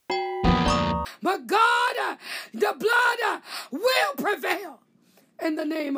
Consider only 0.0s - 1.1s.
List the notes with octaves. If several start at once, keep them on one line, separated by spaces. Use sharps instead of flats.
F#4 G5 B5
F2 E3 A#3 B3 D#4
D2 D5 A#5 C#6 D#6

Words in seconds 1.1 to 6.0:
But God, uh, the blood uh, will prevail in the name